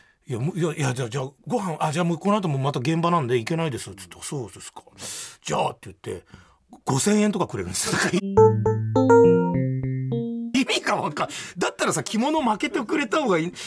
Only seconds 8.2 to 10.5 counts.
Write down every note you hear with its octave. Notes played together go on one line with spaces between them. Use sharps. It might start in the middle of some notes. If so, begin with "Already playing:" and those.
Already playing: G3
A2 A4
A2 A4
C4 A4
A#4
F3
C3
C3
A#3